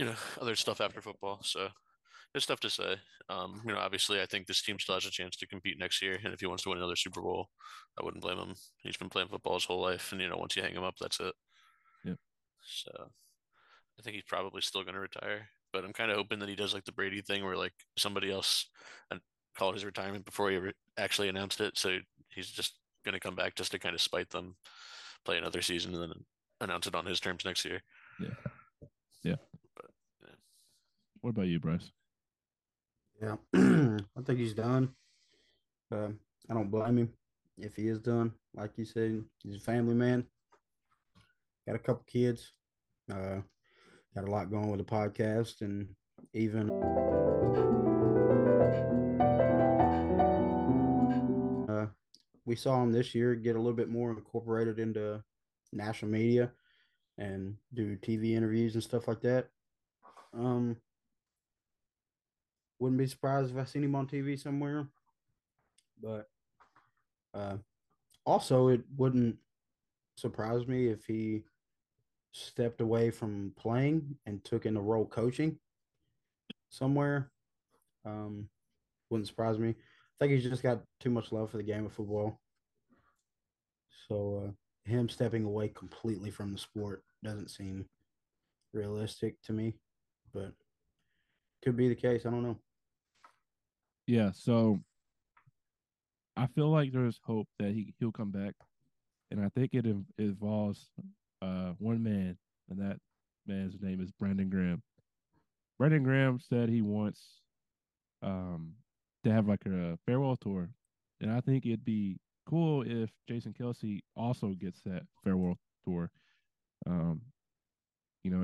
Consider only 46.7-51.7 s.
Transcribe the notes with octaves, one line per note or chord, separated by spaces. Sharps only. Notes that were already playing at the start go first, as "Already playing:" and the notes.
Already playing: G3 B3 D5 E5
E2 E5 G5
C5 E5
C5
D3 B4 D5
A4 C5
B1 G4 B4
F#4 A4
A3 F#4
E4 G4
B1 F#4 A4
G4 B4
B2 A4 C5
B4 D5
E1 C5 E5
B2
E1 D5 F#5
C5 E5
E2
E5 G5
E2 F#5 A5
F#3
D5 F#5
E2
C3
B3
G3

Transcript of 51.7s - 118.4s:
uh, we saw him this year get a little bit more incorporated into national media and do TV interviews and stuff like that. Um, wouldn't be surprised if I seen him on TV somewhere, but uh, also it wouldn't surprise me if he stepped away from playing and took in a role coaching somewhere. Um, wouldn't surprise me. I think he's just got too much love for the game of football. So uh, him stepping away completely from the sport doesn't seem realistic to me, but could be the case. I don't know. Yeah, so I feel like there's hope that he he'll come back, and I think it in- involves uh one man, and that man's name is Brandon Graham. Brandon Graham said he wants um to have like a farewell tour, and I think it'd be cool if Jason Kelce also gets that farewell tour. Um, you know,